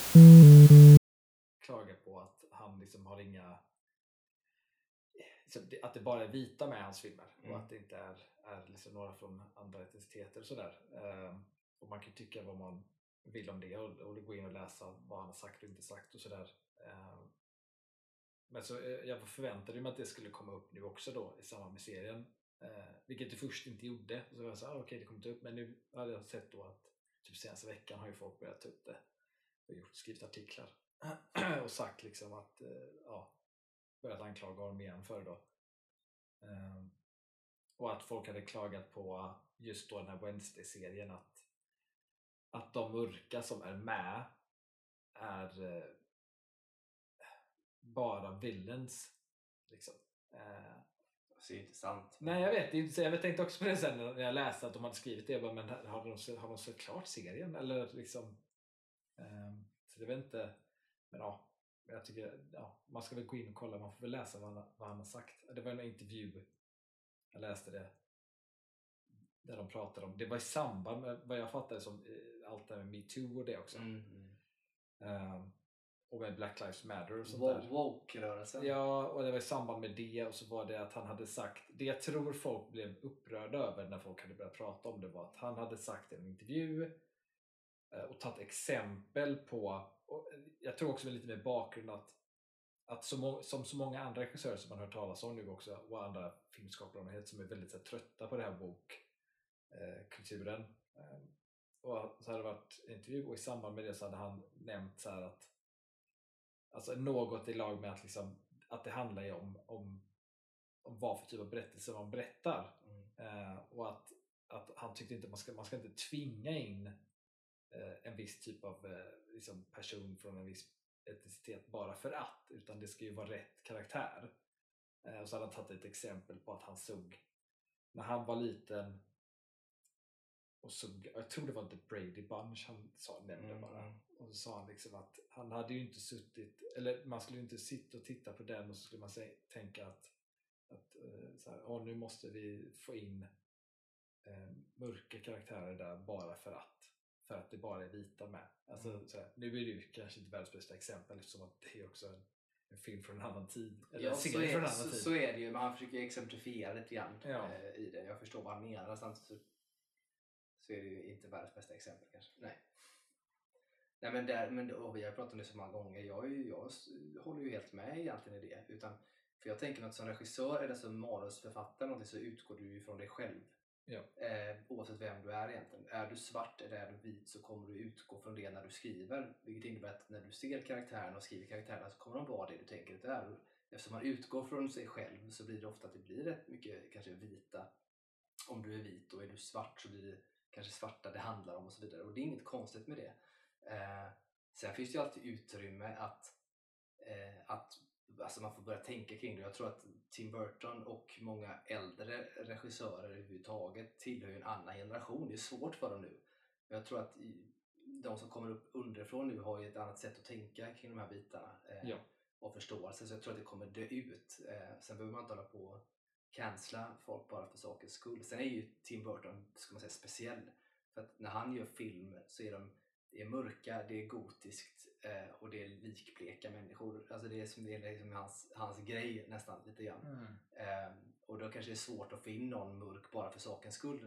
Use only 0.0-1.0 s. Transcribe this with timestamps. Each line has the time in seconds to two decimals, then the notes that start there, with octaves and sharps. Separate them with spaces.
0.15 E3
0.43 D3
0.70 D3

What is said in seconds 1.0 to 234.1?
klaga på att han liksom har inga att det bara är vita med i hans filmer Mm. och att det inte är, är liksom några från andra etniciteter och sådär. Eh, och man kan tycka vad man vill om det och, och gå in och läsa vad han har sagt och inte sagt och sådär. Eh, men så eh, jag förväntade mig att det skulle komma upp nu också då i samband med serien. Eh, vilket det först inte gjorde. Så jag sa ah, okej det kommer inte upp men nu hade jag sett då att typ senaste veckan har ju folk börjat ta upp det och gjort, skrivit artiklar och sagt liksom att ja, börjat anklaga honom igen för det då. Och att folk hade klagat på just då den här Wednesday-serien att, att de mörka som är med är eh, bara villains. Liksom. Eh, Så det inte sant. Nej jag vet, det jag tänkte också på det sen när jag läste att de hade skrivit det. Jag bara, men har de, har de sett klart serien? Eller liksom, ehm, så jag vet inte. Men ja, jag tycker ja, man ska väl gå in och kolla. Man får väl läsa vad han, vad han har sagt. Det var en intervju. Jag läste det. Där de pratade om, det var i samband med vad jag fattade som eh, allt det här med metoo och det också. Mm. Ehm, och med Black Lives Matter och sånt där. Wo- Woke-rörelsen. Ja, och det var i samband med det och så var det att han hade sagt, det jag tror folk blev upprörda över när folk hade börjat prata om det var att han hade sagt i en intervju eh, och tagit exempel på, och jag tror också med lite mer bakgrund att, att så må, som så många andra regissörer som man hört talas om nu också och andra filmskapare som är väldigt så här, trötta på det här bok-kulturen. Eh, och så hade det varit intervju och i samband med det så hade han nämnt så här att alltså något i lag med att, liksom, att det handlar ju om, om, om vad för typ av berättelse man berättar. Mm. Eh, och att, att han tyckte inte man ska, man ska inte tvinga in eh, en viss typ av eh, liksom person från en viss etnicitet bara för att, utan det ska ju vara rätt karaktär. Eh, och så hade han tagit ett exempel på att han såg när han var liten och såg, jag tror det var The Brady Bunch han sa, nämnde Mm, bara. Och så sa han liksom att han hade ju inte suttit, eller man skulle ju inte sitta och titta på den och så skulle man se, tänka att, att eh, så här, "Åh, nu måste vi få in eh, mörka karaktärer där bara för att. För att det bara är vita med. Alltså, Mm. så här, nu är det ju kanske inte världens bästa exempel eftersom att det är också en, en film från en annan tid. Eller Ja, så serie från är, en annan så, tid. så är det ju, men han försöker exemplifiera lite grann Ja. eh, i det. Jag förstår vad han menar. Samtidigt så, är det ju inte världens bästa exempel kanske. Nej. Nej men, där, men och vi har pratat om det så många gånger. Jag, ju, jag håller ju helt med egentligen i det. Utan, för jag tänker att som regissör eller som manusförfattare någonting, så utgår du ju från dig själv. Ja. Eh, oavsett vem du är egentligen. Är du svart eller är du vit så kommer du utgå från det när du skriver. Vilket innebär att när du ser karaktären och skriver karaktärerna så kommer de vara det du tänker att det är. Eftersom man utgår från sig själv så blir det ofta att det blir rätt mycket kanske vita. Om du är vit och är du svart så blir det kanske svarta det handlar om och så vidare. Och det är inget konstigt med det. Eh, sen finns det ju alltid utrymme att, eh, att alltså man får börja tänka kring det. Jag tror att Tim Burton och många äldre regissörer överhuvudtaget tillhör ju en annan generation. Det är svårt för dem nu. Men jag tror att de som kommer upp underifrån nu har ju ett annat sätt att tänka kring de här bitarna. Eh, Ja. och förståelse så jag tror att det kommer dö ut. Eh, sen behöver man inte hålla på cancella folk bara för sakens skull. Sen är ju Tim Burton ska man säga, speciell. För att när han gör film så är de det är mörka, det är gotiskt eh, och det är likbleka människor. Alltså det är som det är liksom hans, hans grej nästan lite grann. Mm. Eh, och då kanske det är svårt att få in någon mörk bara för sakens skull